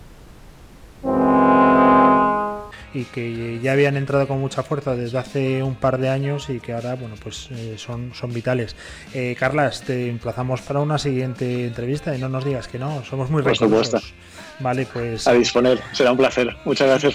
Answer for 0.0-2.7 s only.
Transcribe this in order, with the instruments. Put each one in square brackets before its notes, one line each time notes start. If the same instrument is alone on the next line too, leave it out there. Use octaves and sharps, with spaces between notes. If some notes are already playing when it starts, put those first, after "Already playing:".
[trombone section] F#2 E3 C4 [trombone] G#3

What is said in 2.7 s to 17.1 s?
y que ya habían entrado con mucha fuerza desde hace un par de años y que ahora, bueno, pues eh, son, son vitales. Eh, Carlas, te emplazamos para una siguiente entrevista y no nos digas que no, somos muy recursos. Vale, pues A disponer, será un placer. Muchas gracias